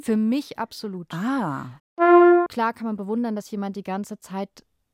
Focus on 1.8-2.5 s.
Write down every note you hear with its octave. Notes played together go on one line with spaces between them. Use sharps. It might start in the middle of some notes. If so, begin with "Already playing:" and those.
F4